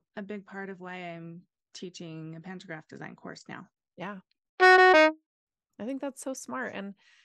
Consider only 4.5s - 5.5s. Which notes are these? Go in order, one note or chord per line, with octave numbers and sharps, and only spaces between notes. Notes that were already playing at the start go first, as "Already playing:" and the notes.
F#4
F#4
D#4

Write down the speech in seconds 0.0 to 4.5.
a big part of why I'm teaching a pantograph design course now. yeah